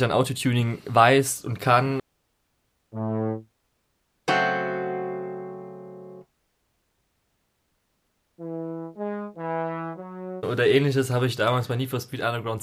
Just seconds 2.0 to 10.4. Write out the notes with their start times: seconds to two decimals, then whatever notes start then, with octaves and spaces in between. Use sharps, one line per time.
2.94 A2
4.28 C#3 F#3 A3 C4 F#4
8.39 E3
8.96 G#3
9.36 E3
9.95 F#3